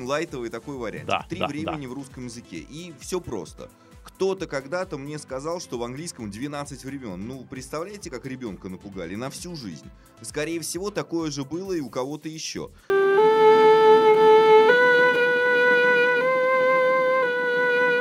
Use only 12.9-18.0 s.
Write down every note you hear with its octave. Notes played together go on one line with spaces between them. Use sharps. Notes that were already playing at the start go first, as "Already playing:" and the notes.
Already playing: G4
A4
A4
B4
B4
C5
B4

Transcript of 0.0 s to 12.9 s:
лайтовый такой вариант. Да, три да, времени в русском языке. И все просто. Кто-то когда-то мне сказал, что в английском 12 времен. Ну, представляете, как ребенка напугали? На всю жизнь. Скорее всего, такое же было и у кого-то еще.